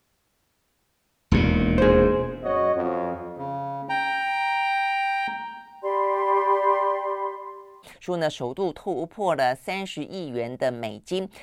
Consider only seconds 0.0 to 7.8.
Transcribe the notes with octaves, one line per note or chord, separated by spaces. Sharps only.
E1 D#2 A#2
G#4 C5
F#2 F#4 C#5 D#5
F2
C#3
G5 A#5
G4 D5 B5 C6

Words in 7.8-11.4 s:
说呢首度突破了三十亿元的美金。